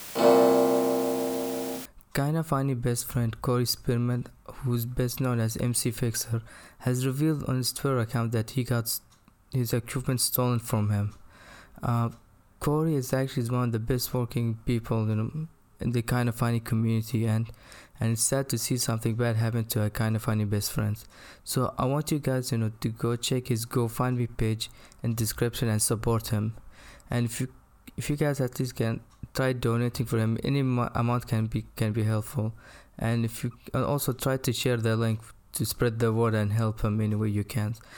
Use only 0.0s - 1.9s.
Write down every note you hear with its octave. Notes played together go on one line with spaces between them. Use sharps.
C2 A#2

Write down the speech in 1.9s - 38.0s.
Kinda funny best friend Correy Spearman, who's best known as MC Fixer, has revealed on his Twitter account that he got his equipment stolen from him. Uh, Correy is actually one of the best working people you know, the Kinda Funny community, and and it's sad to see something bad happen to a Kinda Funny best friends. So I want you guys, you know, to go check his GoFundMe page in description and support him. And if you if you guys at least can try donating for him, any amount can be can be helpful. And if you also try to share the link to spread the word and help him any way you can.